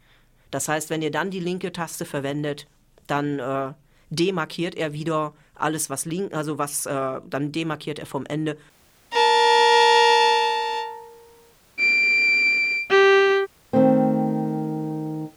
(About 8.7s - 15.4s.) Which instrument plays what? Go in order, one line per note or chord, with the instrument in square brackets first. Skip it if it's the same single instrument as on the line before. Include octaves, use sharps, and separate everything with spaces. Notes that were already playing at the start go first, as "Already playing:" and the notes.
[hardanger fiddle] A#4 A5
[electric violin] D7
G4
[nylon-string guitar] D#3 A3 C4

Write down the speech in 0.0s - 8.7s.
Das heißt, wenn ihr dann die linke Taste verwendet, dann äh, demarkiert er wieder alles, was link, also was, äh, dann demarkiert er vom Ende.